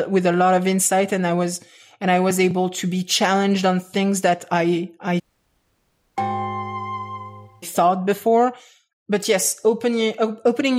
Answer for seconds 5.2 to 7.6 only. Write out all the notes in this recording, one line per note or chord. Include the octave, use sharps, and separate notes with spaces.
G#2 F#4 G5 C6